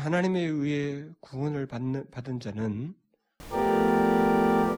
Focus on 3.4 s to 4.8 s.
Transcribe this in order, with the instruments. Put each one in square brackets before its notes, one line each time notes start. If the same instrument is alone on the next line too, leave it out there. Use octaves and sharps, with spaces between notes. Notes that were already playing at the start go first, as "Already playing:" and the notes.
[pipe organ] F3 A3 B3 G4 A#4 D5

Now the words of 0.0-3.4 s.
하나님에 의해 구원을 받는, 받은 자는